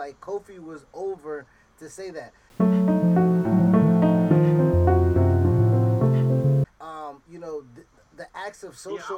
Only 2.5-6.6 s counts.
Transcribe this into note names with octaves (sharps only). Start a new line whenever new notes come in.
F#3 A3
D#4
F3
F#4
A2
F#3
F3
F#3
A3
D#3
F3
D#4
D#3 F3
C4
F2
F#4
F#2 C3
F3
A#2
A2
C4
C3 A3
C4
C#3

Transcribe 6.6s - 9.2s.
Um, you know, the, the acts of social.